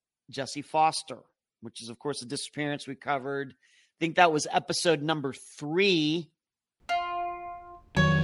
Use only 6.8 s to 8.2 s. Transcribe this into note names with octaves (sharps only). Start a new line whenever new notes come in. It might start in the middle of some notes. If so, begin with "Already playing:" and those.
F4
F2 D#3 F#3 C#5